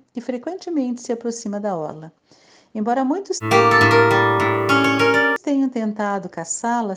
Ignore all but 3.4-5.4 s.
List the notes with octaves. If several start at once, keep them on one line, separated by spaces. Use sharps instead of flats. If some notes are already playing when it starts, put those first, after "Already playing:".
Already playing: A2
A#3 G4
A4
A2
A#4
G3
A2
C#4 C#5
C#5
C#4 A#4
D5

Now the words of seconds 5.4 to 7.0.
tenham tentado caçá-la,